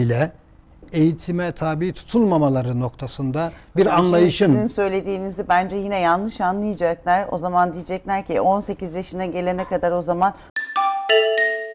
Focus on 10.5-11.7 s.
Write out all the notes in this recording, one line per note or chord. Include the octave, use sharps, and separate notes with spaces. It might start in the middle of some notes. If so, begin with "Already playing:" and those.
A6
G5 D6
A4 E5 A6 F7 F#7
A#6